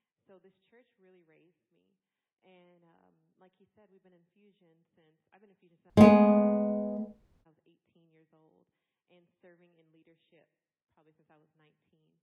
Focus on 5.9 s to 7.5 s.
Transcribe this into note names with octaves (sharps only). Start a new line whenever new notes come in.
G#3 B3